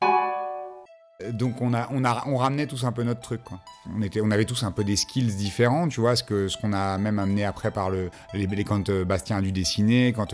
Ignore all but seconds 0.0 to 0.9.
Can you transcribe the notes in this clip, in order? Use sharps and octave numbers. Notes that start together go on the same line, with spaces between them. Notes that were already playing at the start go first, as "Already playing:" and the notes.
F#4 D5 G#5 B5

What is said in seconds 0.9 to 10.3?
Donc on a, on a, on ramenait tous un peu notre truc. On était, on avait tous un peu des skills différents, tu vois, ce que, ce qu'on a même amené après par le, les, quand euh, Bastien a dû dessiner, quand